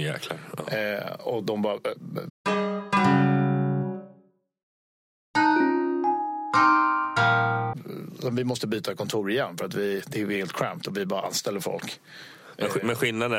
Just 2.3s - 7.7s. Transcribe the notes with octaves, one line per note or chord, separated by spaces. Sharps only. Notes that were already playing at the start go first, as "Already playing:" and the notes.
G3 G#4 D#5
F#3 G3
C#3
D#4 A5 F#6
C#4 F4
G#5
C4 D#4 C6 D6 F6
A#2 F3 G3 F6